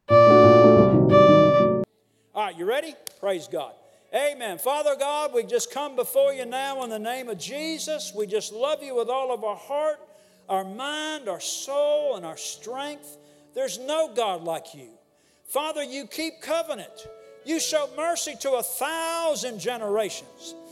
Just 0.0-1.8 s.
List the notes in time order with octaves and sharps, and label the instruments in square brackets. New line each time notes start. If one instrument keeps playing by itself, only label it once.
[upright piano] A#2 [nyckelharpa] D5
[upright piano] A3 D4 F#4
A#2
A3 D4 F#4
C2
C3 D#3 F#3
[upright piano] C2 [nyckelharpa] D5
[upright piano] C3 D#3 F#3
C3
F#3 A3